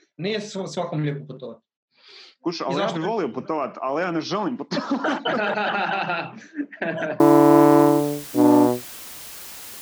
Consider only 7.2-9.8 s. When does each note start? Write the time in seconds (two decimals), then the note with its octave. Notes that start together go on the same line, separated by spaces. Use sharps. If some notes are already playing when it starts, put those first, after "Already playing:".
Already playing: D3 E4
8.35 B2 D4